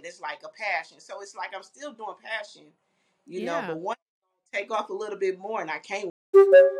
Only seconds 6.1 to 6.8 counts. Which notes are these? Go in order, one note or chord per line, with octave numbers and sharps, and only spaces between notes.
G4
C#5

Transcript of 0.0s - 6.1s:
It's like a passion. So it's like I'm still doing passion, you know, but one take off a little bit more and I can't